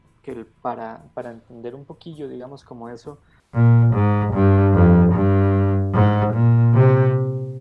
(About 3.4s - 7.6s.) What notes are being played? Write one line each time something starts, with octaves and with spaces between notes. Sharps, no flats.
A#2
G#2
G2
F2
G2
G#2
A#2
C3